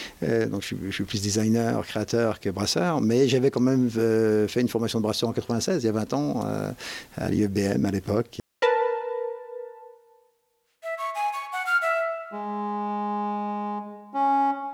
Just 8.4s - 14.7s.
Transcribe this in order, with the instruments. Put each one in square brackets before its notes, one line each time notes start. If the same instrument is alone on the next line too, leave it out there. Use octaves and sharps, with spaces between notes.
[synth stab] A#4 B4 A5
[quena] E5
C#6
G#5
C#6
F#5
F6
E5
[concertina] G#3
C#4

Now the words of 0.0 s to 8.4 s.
Euh, donc, je suis, plus designer, créateur que brasseur. Mais j'avais quand même fait une formation de brasseur en 96, il y a 20 ans, à l'IEBM à l'époque.